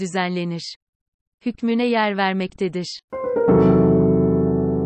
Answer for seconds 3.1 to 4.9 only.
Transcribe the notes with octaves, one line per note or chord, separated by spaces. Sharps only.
C5
B4
A#4
E2 C3 D#3 F#3 A4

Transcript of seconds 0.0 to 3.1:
düzenlenir. Hükmüne yer vermektedir.